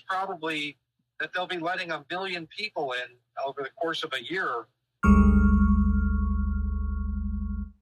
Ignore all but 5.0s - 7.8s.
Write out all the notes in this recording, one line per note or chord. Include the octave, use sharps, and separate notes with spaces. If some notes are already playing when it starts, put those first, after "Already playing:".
G1 D2 G3 G#3 C#6 F6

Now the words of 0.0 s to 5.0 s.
probably that they'll be letting a million people in over the course of a year